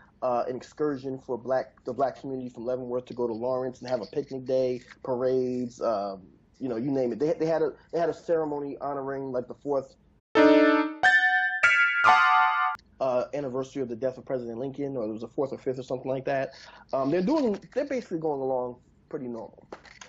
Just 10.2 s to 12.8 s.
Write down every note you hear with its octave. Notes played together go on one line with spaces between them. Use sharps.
D4 D#4 A4
F#5 G6 A6
F6 G#6 B6 C#7 D7 E7
F#5 A5 C6 D6 D#6 F6